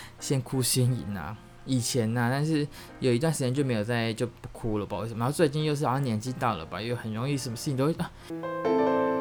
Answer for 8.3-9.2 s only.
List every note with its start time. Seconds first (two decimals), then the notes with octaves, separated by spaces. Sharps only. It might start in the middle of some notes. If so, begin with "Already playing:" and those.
Already playing: E3
8.43 C5
8.65 C4 E4 A4
8.78 D5
8.86 C5